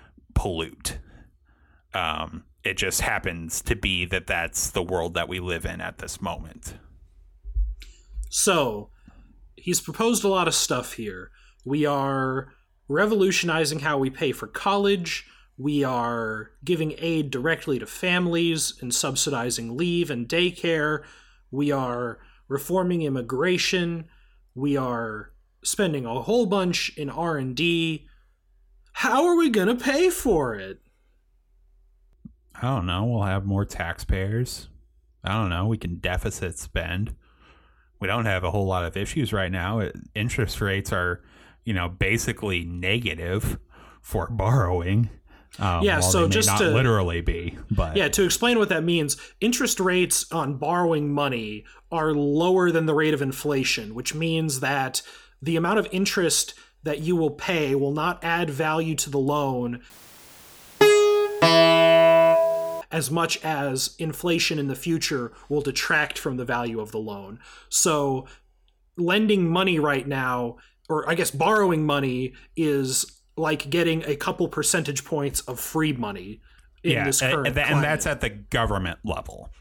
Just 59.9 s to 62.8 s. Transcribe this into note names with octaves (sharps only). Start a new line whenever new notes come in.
G#4
E3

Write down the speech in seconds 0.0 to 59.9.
pollute. Um, it just happens to be that that's the world that we live in at this moment. So, he's proposed a lot of stuff here. We are revolutionizing how we pay for college. We are giving aid directly to families and subsidizing leave and daycare. We are reforming immigration. We are spending a whole bunch in R&D. How are we going to pay for it? I don't know. We'll have more taxpayers. I don't know. We can deficit spend. We don't have a whole lot of issues right now. Uh, interest rates are, you know, basically negative for borrowing. Um, yeah, so just not to literally be, but yeah, to explain what that means, interest rates on borrowing money are lower than the rate of inflation, which means that the amount of interest that you will pay will not add value to the loan